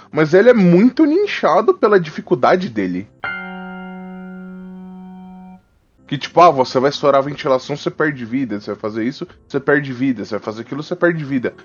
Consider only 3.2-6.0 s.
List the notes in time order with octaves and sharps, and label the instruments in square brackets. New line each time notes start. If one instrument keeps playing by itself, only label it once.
[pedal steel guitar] F#3 G5 [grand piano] F6 F#6 C7